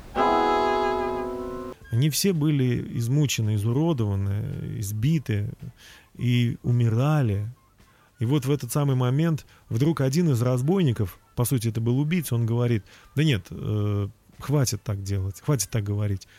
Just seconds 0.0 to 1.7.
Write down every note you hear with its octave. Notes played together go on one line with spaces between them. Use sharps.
B2 C4 E4 G#4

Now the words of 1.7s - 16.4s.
они все были измучены, изуродованы, избиты и умирали. И вот в этот самый момент вдруг один из разбойников, по сути это был убийца, он говорит, да нет, э, хватит так делать, хватит так говорить.